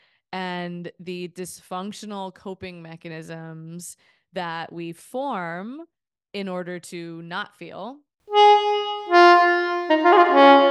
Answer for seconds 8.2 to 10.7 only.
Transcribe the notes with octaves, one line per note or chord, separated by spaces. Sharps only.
G#4
F4
D#4
F4
G#4
F4
C#4